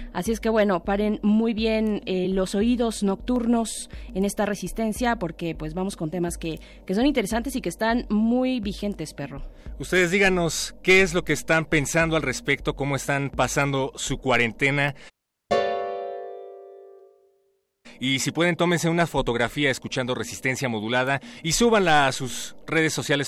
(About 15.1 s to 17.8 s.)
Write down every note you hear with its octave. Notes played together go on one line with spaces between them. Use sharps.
G4 A4 B4 C#5 D5 F5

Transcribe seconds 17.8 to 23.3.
y si pueden tómense una fotografía escuchando Resistencia Modulada y súbanla a sus redes sociales